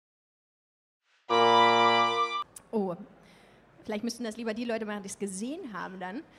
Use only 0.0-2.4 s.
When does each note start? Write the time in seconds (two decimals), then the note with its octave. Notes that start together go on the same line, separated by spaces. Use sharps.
1.30 A#2 B5 D6